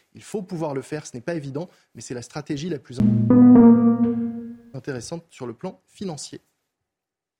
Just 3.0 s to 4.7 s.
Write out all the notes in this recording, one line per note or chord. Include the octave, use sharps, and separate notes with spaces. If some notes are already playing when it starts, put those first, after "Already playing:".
Already playing: A#2 G#3
B3
A#3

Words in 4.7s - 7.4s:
intéressante sur le plan financier.